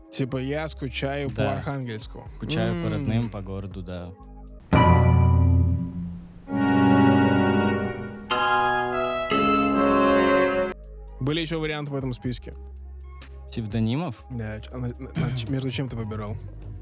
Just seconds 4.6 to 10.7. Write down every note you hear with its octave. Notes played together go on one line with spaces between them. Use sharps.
F2 B2 D5 B5
G2 B2 G3 G#3 C#4 F#4 A#4
B2 G#5 C6 D#6 F6
E5
C#2 G#4 A4 F5 E6
F#3 C5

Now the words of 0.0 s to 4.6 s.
Типа я скучаю по Да. Архангельску. Скучаю по М. родным, по городу, да.